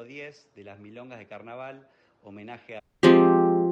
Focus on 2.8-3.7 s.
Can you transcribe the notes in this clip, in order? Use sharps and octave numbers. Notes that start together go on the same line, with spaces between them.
F3 G#3 C4 G4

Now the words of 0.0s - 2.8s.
10 de las Milongas de Carnaval, homenaje a